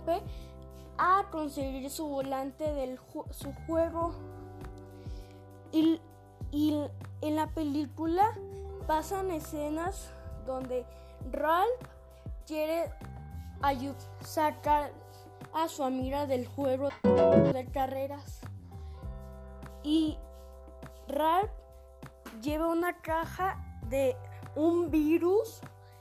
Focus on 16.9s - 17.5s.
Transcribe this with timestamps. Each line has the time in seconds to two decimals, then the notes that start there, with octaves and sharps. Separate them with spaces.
17.04 F#2 F#3 B4
17.18 E5
17.32 C#3 E3 C#5